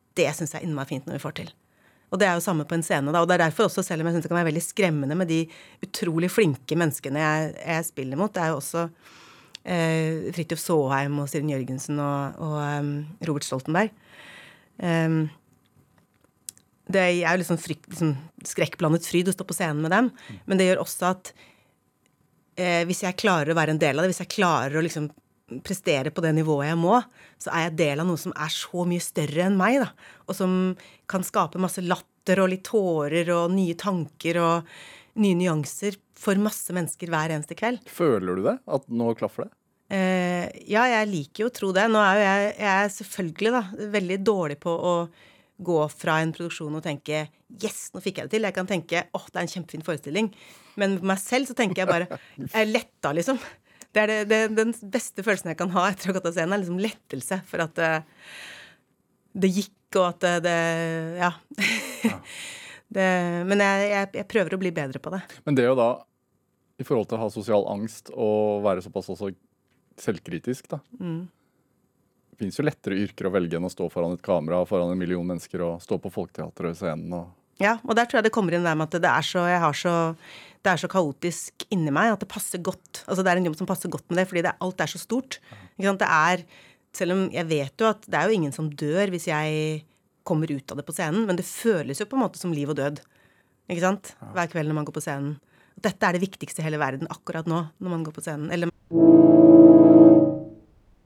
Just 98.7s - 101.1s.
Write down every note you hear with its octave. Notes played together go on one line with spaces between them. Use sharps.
A2 C#3 E3 D#4 E4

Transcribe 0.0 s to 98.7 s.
det syns jeg er innmari fint når vi får til. Og det er jo samme på en scene, da. Og det er derfor også, selv om jeg syns det kan være veldig skremmende med de utrolig flinke menneskene jeg, jeg spiller mot, det er jo også eh, Fridtjof Saaheim og Siren Jørgensen og, og um, Robert Stoltenberg. Um, det er jo liksom, frykt, liksom skrekkblandet fryd å stå på scenen med dem, men det gjør også at eh, hvis jeg klarer å være en del av det, hvis jeg klarer å liksom prestere på det nivået jeg må, så er jeg del av noe som er så mye større enn meg, da. Og som kan skape masse latter og litt tårer og nye tanker og nye nyanser for masse mennesker hver eneste kveld. Føler du det? At nå klaffer det? Eh, ja, jeg liker jo å tro det. Nå er jo jeg, jeg er selvfølgelig da, veldig dårlig på å gå fra en produksjon og tenke 'yes, nå fikk jeg det til'. Jeg kan tenke 'åh, oh, det er en kjempefin forestilling'. Men for meg selv så tenker jeg bare 'jeg er letta', liksom. Det er det, det, den beste følelsen jeg kan ha etter å ha gått av scenen, er liksom lettelse for at det, det gikk, og at det, det Ja. ja. men jeg, jeg, jeg, prøver å bli bedre på det. Men det er jo da, i forhold til å ha sosial angst og være såpass også selvkritisk, da. Mm. Det fins jo lettere yrker å velge enn å stå foran et kamera foran en million mennesker og stå på Folketeatret og ja, og der tror jeg det kommer inn der med at det er så, jeg har så det er så kaotisk inni meg at det passer godt. Altså Det er en jobb som passer godt med det, fordi det, alt er så stort. Ikke sant? Det er, Selv om jeg vet jo at det er jo ingen som dør hvis jeg kommer ut av det på scenen, men det føles jo på en måte som liv og død. Ikke sant? Hver kveld når man går på scenen. Dette er det viktigste i hele verden akkurat nå når man går på scenen, eller